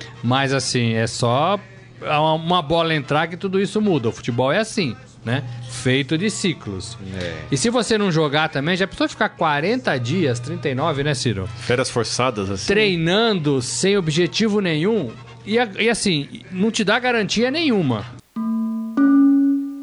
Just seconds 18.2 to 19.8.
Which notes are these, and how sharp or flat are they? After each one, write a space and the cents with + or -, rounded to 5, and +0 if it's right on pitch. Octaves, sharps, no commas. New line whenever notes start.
A3 +35
C#4 +5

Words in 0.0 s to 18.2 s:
Mas assim, é só uma bola entrar que tudo isso muda. O futebol é assim, né? Feito de ciclos. É. E se você não jogar também, já precisou ficar 40 dias, 39, né, Ciro? Férias forçadas, assim. Treinando sem objetivo nenhum. E, e assim, não te dá garantia nenhuma.